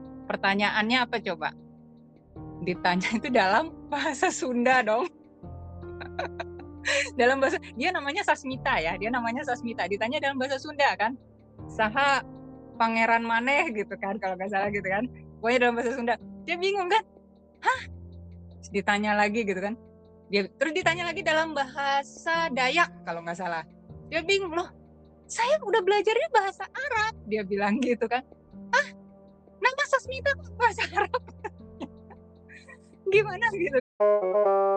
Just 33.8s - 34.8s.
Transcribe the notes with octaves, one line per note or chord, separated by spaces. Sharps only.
G#3
F#3
G#3
G3